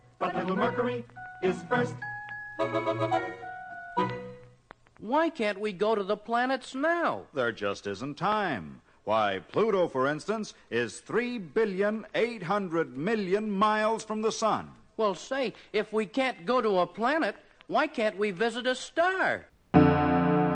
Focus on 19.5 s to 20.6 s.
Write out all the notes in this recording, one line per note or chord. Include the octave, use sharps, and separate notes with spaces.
F2 D3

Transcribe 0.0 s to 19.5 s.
But little Mercury is first. Why can't we go to the planets now? There just isn't time. Why, Pluto, for instance, is three billion eight hundred million miles from the sun. Well, say, if we can't go to a planet, why can't we visit a star?